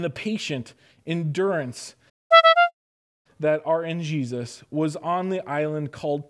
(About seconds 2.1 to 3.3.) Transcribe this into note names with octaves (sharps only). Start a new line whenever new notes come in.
E5
E5
F5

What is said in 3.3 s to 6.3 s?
that are in Jesus was on the island called